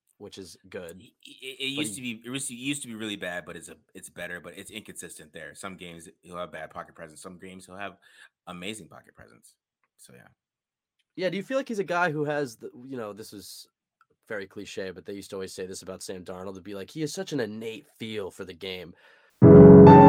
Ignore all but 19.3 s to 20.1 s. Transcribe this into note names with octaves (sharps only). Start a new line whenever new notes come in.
F#2 C#3 E3 G#3
D#3 G#3 C#4 A5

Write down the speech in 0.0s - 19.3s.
Which is good. It, it, used to be it, it used to be really bad, but it's a it's better, but it's inconsistent there. Some games he'll have bad pocket presence. Some games he'll have amazing pocket presence. So yeah. Yeah, do you feel like he's a guy who has the you know, this is very cliche, but they used to always say this about Sam Darnold to be like he has such an innate feel for the game.